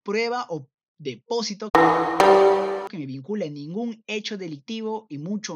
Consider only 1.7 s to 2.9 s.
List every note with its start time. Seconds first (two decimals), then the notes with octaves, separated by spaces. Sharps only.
1.75 E3
2.20 G3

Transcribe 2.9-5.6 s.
que me vincule a ningún hecho delictivo y mucho